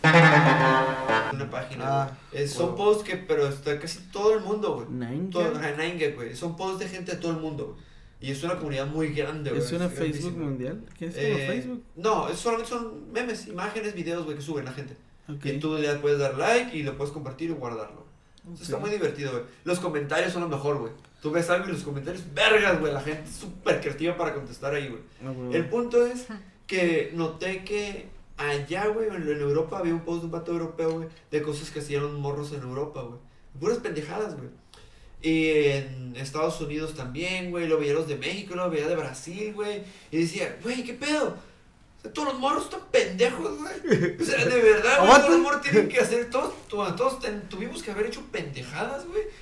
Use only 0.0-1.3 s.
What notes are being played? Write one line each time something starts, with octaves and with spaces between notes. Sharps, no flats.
D#3
E3
D#3
D3
C3
C3
A2